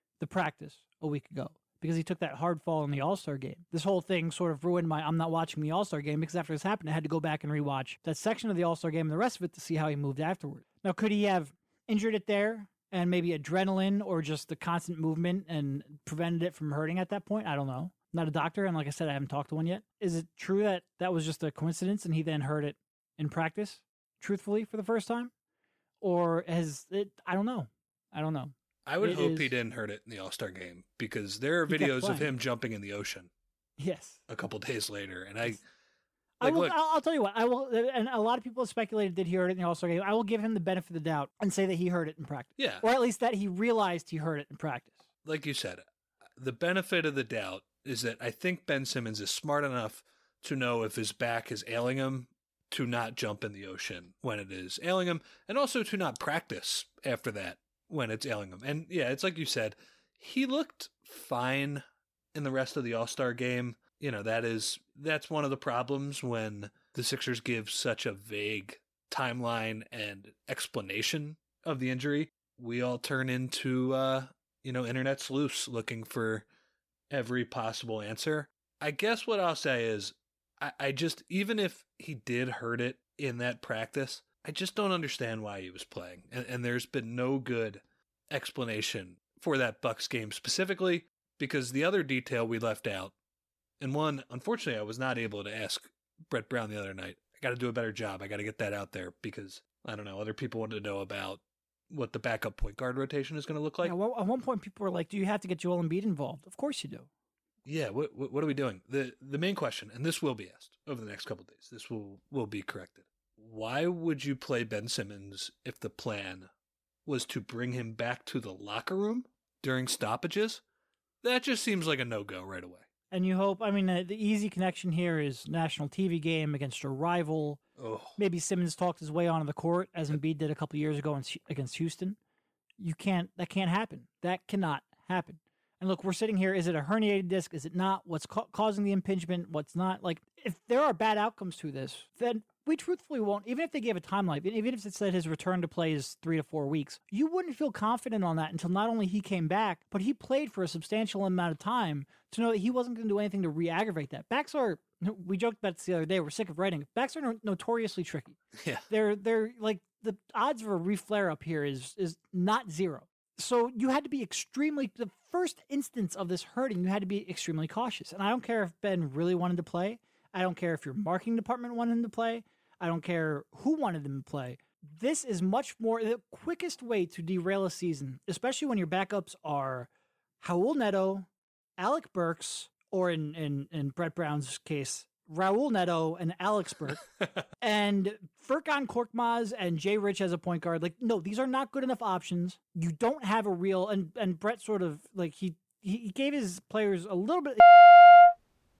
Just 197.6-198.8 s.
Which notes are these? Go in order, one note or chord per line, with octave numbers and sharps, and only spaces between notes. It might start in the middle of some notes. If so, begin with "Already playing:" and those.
Already playing: F5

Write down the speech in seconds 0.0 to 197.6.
the practice a week ago because he took that hard fall in the All Star game. This whole thing sort of ruined my. I'm not watching the All Star game because after this happened, I had to go back and rewatch that section of the All Star game and the rest of it to see how he moved afterward. Now, could he have injured it there and maybe adrenaline or just the constant movement and prevented it from hurting at that point? I don't know. Not a doctor, and like I said, I haven't talked to one yet. Is it true that that was just a coincidence and he then hurt it in practice, truthfully, for the first time? Or has it, I don't know. I don't know. I would It hope is- he didn't hurt it in the All Star game because there are videos of him jumping in the ocean Yes. a couple days later, and I I will, look- I'll, I'll tell you what. I will, and a lot of people have speculated did he hurt it in the All Star game. I will give him the benefit of the doubt and say that he heard it in practice, yeah, or at least that he realized he heard it in practice. like you said, the benefit of the doubt is that I think Ben Simmons is smart enough to know if his back is ailing him to not jump in the ocean when it is ailing him, and also to not practice after that when it's ailing him. And yeah, it's like you said, he looked fine in the rest of the All Star game. You know, that is that's one of the problems when the Sixers give such a vague timeline and explanation of the injury. We all turn into uh, you know, internet sleuths looking for every possible answer. I guess what I'll say is I, I just even if he did hurt it in that practice, I just don't understand why he was playing. And, and there's been no good explanation for that Bucks game specifically because the other detail we left out, and one unfortunately I was not able to ask Brett Brown the other night. I got to do a better job. I got to get that out there because I don't know other people wanted to know about what the backup point guard rotation is going to look like. Yeah, well, at one point, people were like, "Do you have to get Joel Embiid involved?" Of course you do. Yeah, what, what are we doing? The the main question, and this will be asked over the next couple of days. This will will be corrected. Why would you play Ben Simmons if the plan was to bring him back to the locker room during stoppages? That just seems like a no go right away. And you hope. I mean, uh, the easy connection here is national TV game against a rival. Oh, Maybe Simmons talked his way onto the court as Embiid did a couple years ago against Houston. You can't. That can't happen. That cannot happen. And look, we're sitting here. Is it a herniated disc? Is it not? What's ca- causing the impingement? What's not? Like, if there are bad outcomes to this, then we truthfully won't. Even if they gave a timeline, even if it said his return to play is three to four weeks, you wouldn't feel confident on that until not only he came back, but he played for a substantial amount of time to know that he wasn't going to do anything to re-aggravate that. Backs are. We joked about this the other day. We're sick of writing. Backs are no- notoriously tricky yeah. they're they're like the odds of a reflare up here is is not zero. So you had to be extremely the first instance of this hurting, you had to be extremely cautious. And I don't care if Ben really wanted to play. I don't care if your marketing department wanted him to play. I don't care who wanted him to play. This is much more the quickest way to derail a season, especially when your backups are Raul Neto, Alec Burks, or in in in Brett Brown's case, Raul Neto and Alex Burke and Furkan Korkmaz and Jay Rich as a point guard. Like, no, these are not good enough options. You don't have a real and and Brett sort of like he he gave his players a little bit.